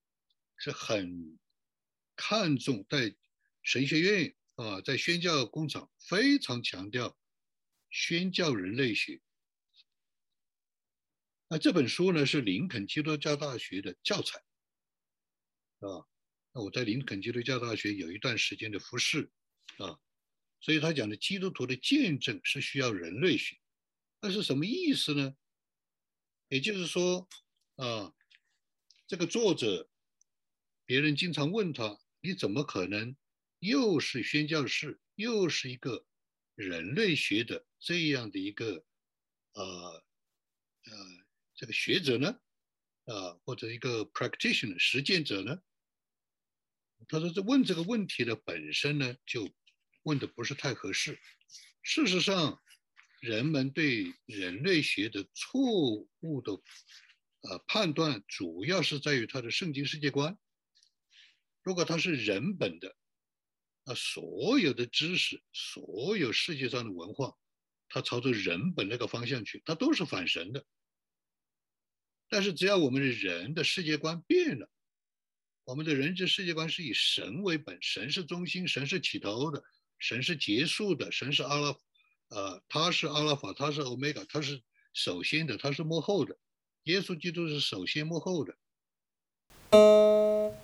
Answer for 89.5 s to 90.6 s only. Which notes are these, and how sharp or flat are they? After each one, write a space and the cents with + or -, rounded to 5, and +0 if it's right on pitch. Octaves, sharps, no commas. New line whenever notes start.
G#3 +35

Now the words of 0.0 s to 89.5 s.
是很看重，在神学院啊，在宣教工厂非常强调宣教人类学。那这本书呢是林肯基督教大学的教材啊。那我在林肯基督教大学有一段时间的服侍啊，所以他讲的基督徒的见证是需要人类学，那是什么意思呢？也就是说，啊，这个作者，别人经常问他，你怎么可能又是宣教士，又是一个人类学的这样的一个，呃，呃，这个学者呢？啊，或者一个 practitioner 实践者呢？他说，这问这个问题的本身呢，就问的不是太合适。事实上。人们对人类学的错误的呃判断，主要是在于他的圣经世界观。如果他是人本的，那所有的知识、所有世界上的文化，它朝着人本那个方向去，它都是反神的。但是只要我们的人的世界观变了，我们的人之世界观是以神为本，神是中心，神是起头的，神是结束的，神是阿拉。呃，他是阿拉法，他是欧米伽，他是首先的，他是幕后的。耶稣基督是首先幕后的，